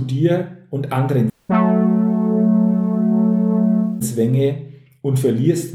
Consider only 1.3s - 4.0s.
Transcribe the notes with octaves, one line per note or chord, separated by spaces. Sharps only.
F#3 A3